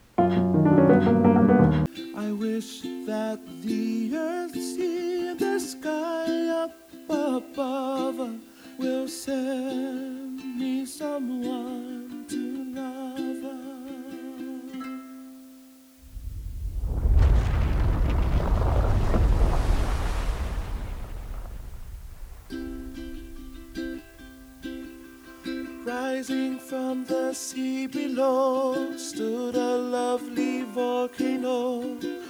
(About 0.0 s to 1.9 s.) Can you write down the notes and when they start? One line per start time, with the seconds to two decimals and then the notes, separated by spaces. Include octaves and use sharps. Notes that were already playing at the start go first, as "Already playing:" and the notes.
0.18 F#2 F4
0.36 F#2
0.54 D#3
0.65 D4
0.71 F#3
0.78 C#4
0.89 G2 B3
1.06 G2 A#3
1.24 G2 A#3
1.36 A#3
1.42 G2
1.49 B3
1.59 D#2